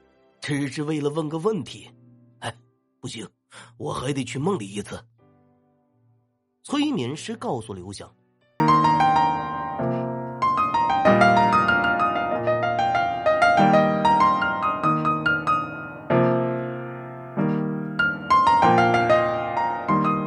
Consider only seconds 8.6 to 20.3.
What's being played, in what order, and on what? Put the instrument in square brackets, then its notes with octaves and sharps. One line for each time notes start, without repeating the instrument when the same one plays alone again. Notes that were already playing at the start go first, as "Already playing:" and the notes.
Already playing: [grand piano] D#3 A#3 A#5
C6
A#5
G5
A#5
C3 F3 A#3
C6
D#6
A#5
G5
A#2 G3 A#3 D#5
F5
A#5
D#6
F6
F6
D#6
F5
A#2 A#3 D#5
D#5
F5
G5
F5
D#5
F5
D#3 G3 A#3 G5
D#5
A#5
C6
F6
D#6
D#3 A#3 D#6
D#6
F6
D#6
C3 F3 A#3
D#3 G3 A#3
F6
C6
A#5
A#2 F3 A#3 G5
F5
F5
D#5
A#5
D#3 G3 A#3 C6
D#6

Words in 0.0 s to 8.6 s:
只是为了问个问题。哎，不行。”我还得去梦里一次。催眠师告诉刘翔，